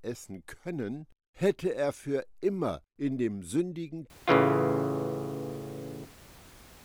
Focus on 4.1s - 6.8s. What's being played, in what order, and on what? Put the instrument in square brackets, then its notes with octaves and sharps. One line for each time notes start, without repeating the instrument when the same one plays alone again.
[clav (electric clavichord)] A1 C#3 E3 F4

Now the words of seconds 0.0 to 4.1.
essen können, hätte er für immer in dem sündigen